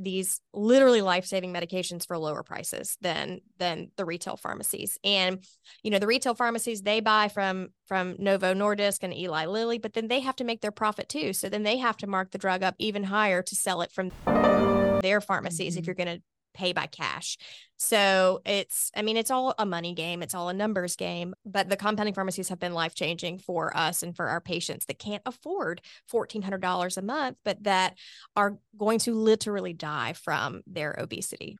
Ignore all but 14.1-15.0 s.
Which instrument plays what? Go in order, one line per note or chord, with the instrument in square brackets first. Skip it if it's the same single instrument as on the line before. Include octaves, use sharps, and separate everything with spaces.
[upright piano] G2 D3 G3 A#3 D5
D#5
D5
G#2 G3 A#3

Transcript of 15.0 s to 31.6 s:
their pharmacies if Mhm. you're going to pay by cash. So it's, I mean, it's all a money game, it's all a numbers game. But the compounding pharmacies have been life changing for us and for our patients that can't afford $1,400 a month, but that are going to literally die from their obesity.